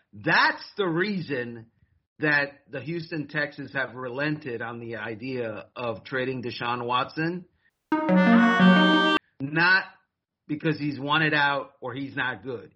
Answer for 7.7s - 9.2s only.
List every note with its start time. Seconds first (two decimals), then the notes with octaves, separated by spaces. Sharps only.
7.92 D#4
8.09 F#3
8.15 D4
8.26 A#3
8.37 F#4
8.43 A#3
8.60 F#3 G4
8.76 D#4
8.93 D#4